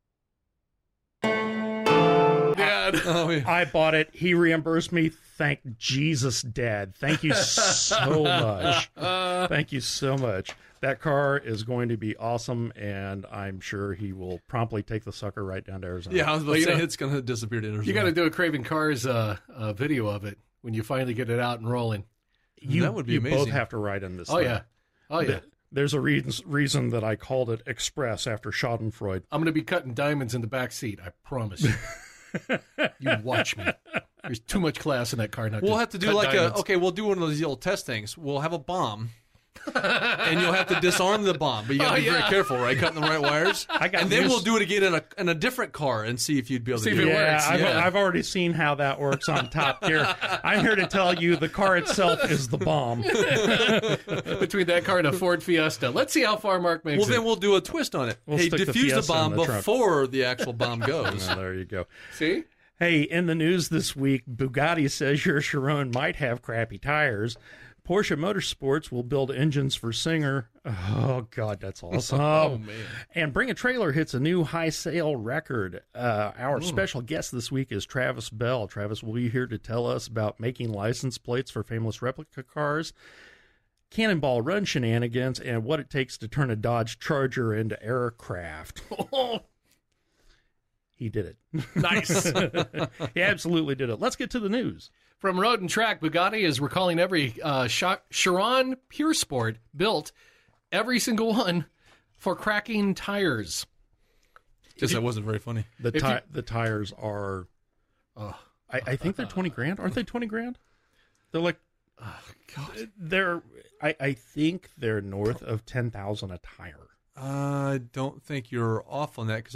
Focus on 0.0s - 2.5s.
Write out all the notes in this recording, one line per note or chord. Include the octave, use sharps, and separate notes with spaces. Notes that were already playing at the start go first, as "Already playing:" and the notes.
A3
D3 E3 F3 A4